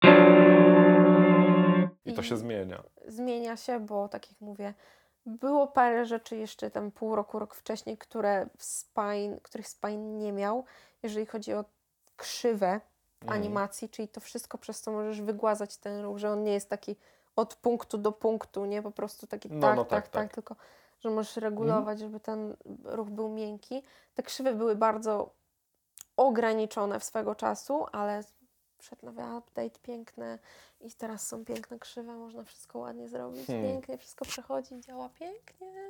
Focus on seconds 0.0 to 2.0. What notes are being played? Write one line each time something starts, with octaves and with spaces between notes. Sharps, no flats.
F3 F#3 D4